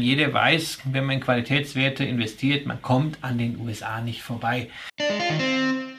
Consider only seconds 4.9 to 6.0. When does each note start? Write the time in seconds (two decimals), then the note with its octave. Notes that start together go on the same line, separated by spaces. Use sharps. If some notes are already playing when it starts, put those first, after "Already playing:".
5.00 D4
5.10 G#3
5.20 F4
5.29 D#3
5.39 C4